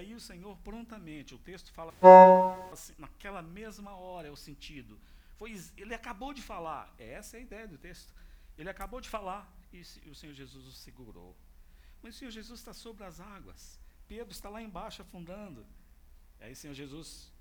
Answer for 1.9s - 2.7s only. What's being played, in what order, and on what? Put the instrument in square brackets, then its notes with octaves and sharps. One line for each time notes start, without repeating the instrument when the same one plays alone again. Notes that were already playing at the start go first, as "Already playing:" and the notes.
[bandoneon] F#3